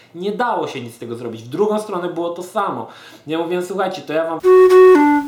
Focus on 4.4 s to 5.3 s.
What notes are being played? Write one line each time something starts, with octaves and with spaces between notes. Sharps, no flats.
F#4
F#4
D4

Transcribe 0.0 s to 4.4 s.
nie dało się nic z tego zrobić. W drugą stronę było to samo. Ja mówiłem, słuchajcie, to ja Wam